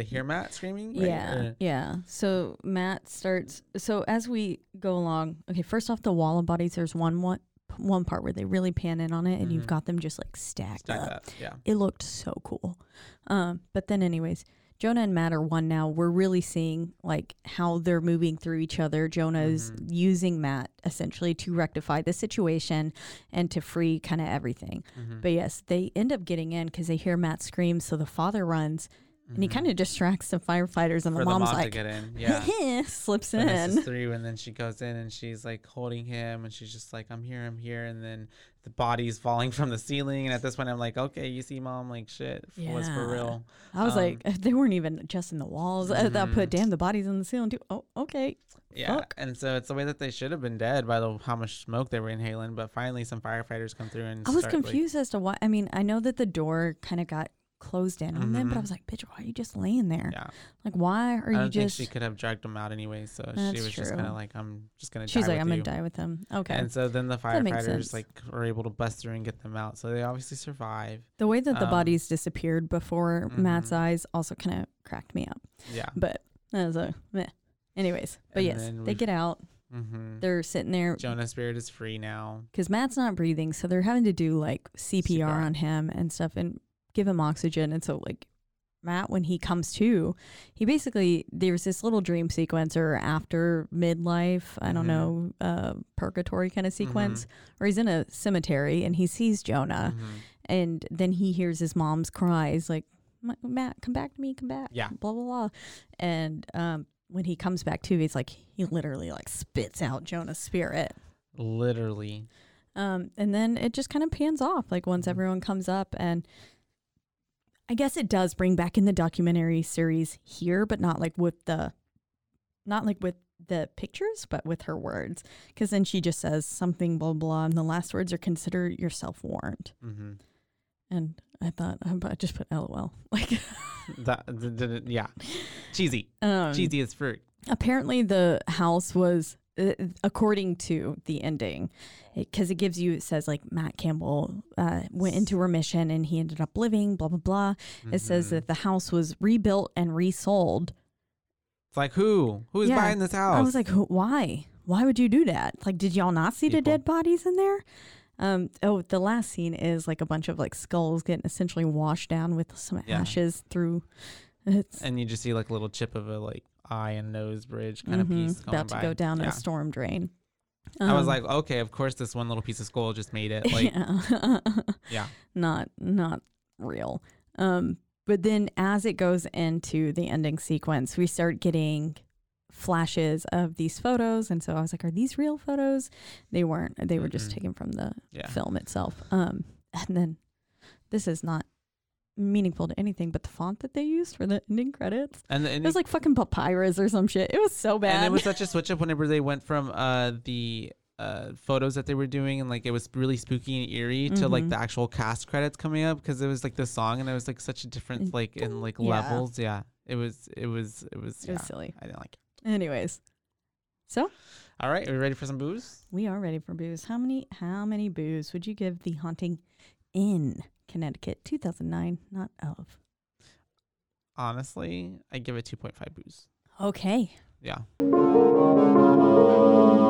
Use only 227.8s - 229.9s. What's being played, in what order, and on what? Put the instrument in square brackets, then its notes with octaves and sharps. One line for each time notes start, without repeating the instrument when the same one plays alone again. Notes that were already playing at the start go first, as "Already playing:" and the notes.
Already playing: [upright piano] C#4 A#4
[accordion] D3 [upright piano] F4
[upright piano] A#4
[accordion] D#3 [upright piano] C#4
[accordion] D3 [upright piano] G#3
[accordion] C#3 [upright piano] F4
[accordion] A2 [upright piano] F4
[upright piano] A#4
C#4
G#3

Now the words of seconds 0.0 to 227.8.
hear Matt screaming? right? Yeah, Or- yeah. So Matt starts. So as we go along, okay. First off, the wall of bodies. There's one one one part where they really pan in on it, and you've Mhm. got them just like stacked stack up. up. Yeah. It looked so cool. Um, but then, anyways, Jonah and Matt are one now. We're really seeing like how they're moving through each other. Jonah is Mhm. using Matt essentially to rectify the situation and to free kind of everything. Mhm. But yes, they end up getting in because they hear Matt scream. So the father runs and he Mhm. kind of distracts the firefighters, and for the the mom's mom to like, get in. Yeah. slips in. through, and then she goes in and she's like holding him, and she's just like, "I'm here, I'm here," and then the body's falling from the ceiling, and at this point, I'm like, "Okay, you see, mom, like shit was for real." I was Um, like, they weren't even just in the walls. I thought, put Mhm. damn, the bodies in the ceiling too. Oh, okay. Yeah, Fuck. and so it's the way that they should have been dead by the how much smoke they were inhaling. But finally, some firefighters come through and I was start, like- confused as to why. I mean, I know that the door kind of got closed in on them, but I Mhm. was like, bitch, why are you just laying there? yeah, Like, why are you just? she could have dragged them out anyway. So she was just kind of like, "I'm just gonna." She's die like, with I'm gonna die with them. Okay. And so then the That makes sense. firefighters like were able to bust through and get them out. So they obviously survive. the way that the um, bodies disappeared before Matt's mhm. eyes also kind of cracked me up. Yeah. But that was a meh. Anyways, but And yes, they get out. Mm-hmm. They're sitting there Jonah's spirit is free now. because Matt's not breathing, so they're having to do like CPR, CPR. on him and stuff and give him oxygen. And so like Matt, when he comes to, he basically there's this little dream sequence or after midlife, I don't Mhm. know, uh, purgatory kind of sequence where he's in a cemetery and he sees Jonah, Mhm. and then he hears his mom's cries like, Matt, come back to me, come back, Yeah. blah blah blah, and um. When he comes back to, he's like he literally like spits out Jonah's spirit. Literally. Um, and then it just kind of pans off, like once Mhm. everyone comes up, and I guess it does bring back in the documentary series here, but not like with the, not like with the pictures, but with her words, because then she just says something blah blah, and the last words are consider yourself warned, Mm-hmm. and I thought I just put LOL, like, That, th- th- th- yeah. Cheesy. um, Cheesy as fruit. apparently the house was uh, according to the ending because it, gives you it says like matt campbell uh, went into remission and he ended up living blah blah blah it says Mhm. that the house was rebuilt and resold It's like who? Who's Yeah. buying this house? i was like "Who- why why would you do that like did y'all not see the dead bodies in there um oh the last scene is like a bunch of like skulls getting essentially washed down with some Yeah. ashes through it's and you just see like a little chip of a like eye and nose bridge kind of mhm, piece about to by. go down yeah. a storm drain I was Um, like, okay, of course this one little piece of skull just made it. Like, yeah. yeah. not not real. Um, but then as it goes into the ending sequence, we start getting flashes of these photos, and so I was like, "Are these real photos?" They weren't. They were just Mm-mm. taken from the Yeah. film itself. Um, and then this is not meaningful to anything, but the font that they used for the ending credits, And, the, it was like fucking papyrus or some shit. It was so bad. and it was such a switch up whenever they went from uh the uh photos that they were doing and like it was really spooky and eerie to like Mhm. the actual cast credits coming up because it was like the song and it was like such a difference And like in like yeah. levels. Yeah, it was it was it was it yeah. was silly. I didn't like it. Anyways, so All right, are we ready for some booze? we are ready for booze. How many? How many booze would you give the haunting in Connecticut, 2009, not of? Honestly, I give it two point five booze. Okay, Yeah,